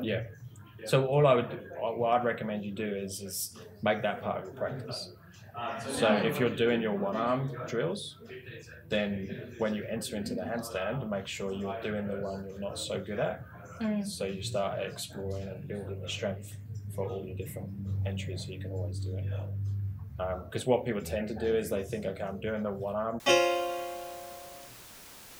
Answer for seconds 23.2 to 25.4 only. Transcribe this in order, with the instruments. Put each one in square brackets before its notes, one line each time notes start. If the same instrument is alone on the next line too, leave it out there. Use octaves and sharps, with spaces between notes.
[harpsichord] C#4 F4 C5